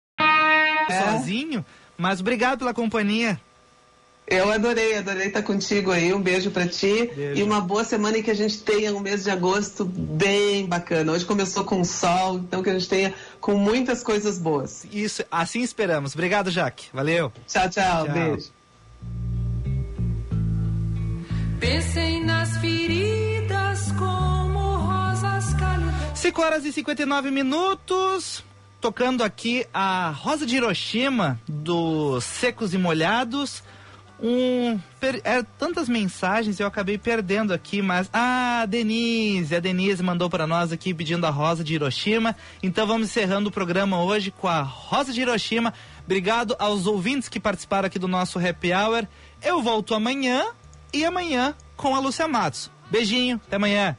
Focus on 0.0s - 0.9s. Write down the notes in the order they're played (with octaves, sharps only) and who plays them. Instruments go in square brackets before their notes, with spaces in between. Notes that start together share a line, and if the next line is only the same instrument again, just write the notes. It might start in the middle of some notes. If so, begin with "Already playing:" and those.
[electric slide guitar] D#4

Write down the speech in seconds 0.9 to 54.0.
meio sozinho. Mas obrigado pela companhia. Eu adorei, adorei estar contigo aí. Um beijo para ti beijo. e uma boa semana e que a gente tenha um mês de agosto bem bacana. Hoje começou com sol, então que a gente tenha com muitas coisas boas. Isso, assim esperamos. Obrigado, Jaque. Valeu. Tchau, tchau. tchau. Beijo. Pensem nas feridas como rosas cálidas. 5 horas e 59 minutos tocando aqui a Rosa de Hiroshima dos Secos e Molhados. Um, per, é, tantas mensagens eu acabei perdendo aqui, mas ah, a Denise, a Denise mandou para nós aqui pedindo a Rosa de Hiroshima. Então vamos encerrando o programa hoje com a Rosa de Hiroshima. Obrigado aos ouvintes que participaram aqui do nosso Happy Hour. Eu volto amanhã e amanhã com a Lúcia Matos. Beijinho, até amanhã.